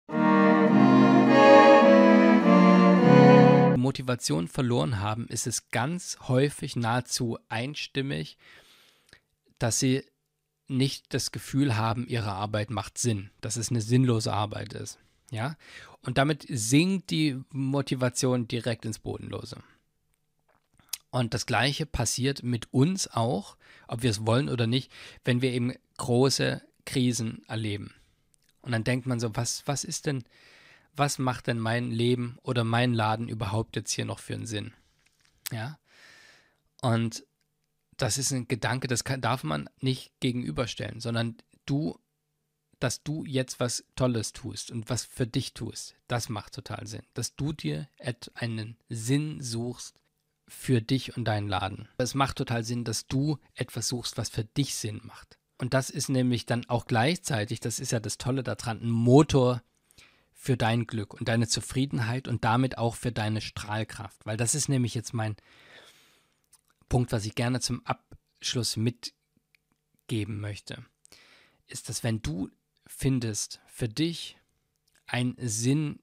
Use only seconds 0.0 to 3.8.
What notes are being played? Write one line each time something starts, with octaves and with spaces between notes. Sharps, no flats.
D#3 G3 A#3
C3 D#3 G#3 C4 F4
A#3 D#4 G#4 C#5
G#3 B3 E4
F#3 A#3 D4 F4
C#3 F3 G#3 B3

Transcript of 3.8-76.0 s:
Motivation verloren haben, ist es ganz häufig nahezu einstimmig, dass sie nicht das Gefühl haben, ihre Arbeit macht Sinn, dass es eine sinnlose Arbeit ist. Ja? Und damit sinkt die Motivation direkt ins Bodenlose. Und das Gleiche passiert mit uns auch, ob wir es wollen oder nicht, wenn wir eben große Krisen erleben. Und dann denkt man so, was, was ist denn, was macht denn mein Leben oder mein Laden überhaupt jetzt hier noch für einen Sinn? Ja. Und das ist ein Gedanke, das kann, darf man nicht gegenüberstellen, sondern du, dass du jetzt was Tolles tust und was für dich tust, das macht total Sinn. Dass du dir einen Sinn suchst für dich und deinen Laden. Es macht total Sinn, dass du etwas suchst, was für dich Sinn macht. Und das ist nämlich dann auch gleichzeitig, das ist ja das Tolle daran, ein Motor für dein Glück und deine Zufriedenheit und damit auch für deine Strahlkraft. Weil das ist nämlich jetzt mein, Punkt, was ich gerne zum Abschluss mitgeben möchte, ist, dass wenn du findest, für dich einen Sinn